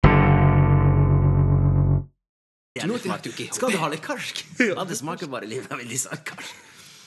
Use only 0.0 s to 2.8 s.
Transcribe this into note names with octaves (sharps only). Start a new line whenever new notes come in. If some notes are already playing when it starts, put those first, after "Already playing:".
F#1 D3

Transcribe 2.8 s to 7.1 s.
jævlig smart. du Skal du ha litt karsk? Ja, det smaker bare litt veldig sånn karsk.